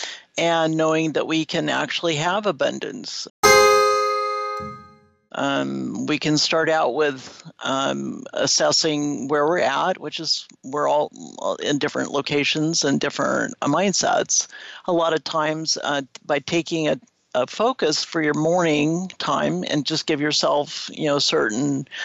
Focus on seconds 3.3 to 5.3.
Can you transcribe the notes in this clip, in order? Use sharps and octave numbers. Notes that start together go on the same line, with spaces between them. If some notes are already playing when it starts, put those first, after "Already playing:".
G#4 C5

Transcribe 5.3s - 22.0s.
Um, we can start out with um, assessing where we're at, which is we're all in different locations and different mindsets. A lot of times, uh, by taking a a focus for your morning time and just give yourself you know a certain